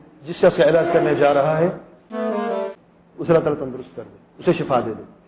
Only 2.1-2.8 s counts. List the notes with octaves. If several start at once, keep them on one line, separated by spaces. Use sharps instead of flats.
A3 B3
G#3 A#3
G3 A3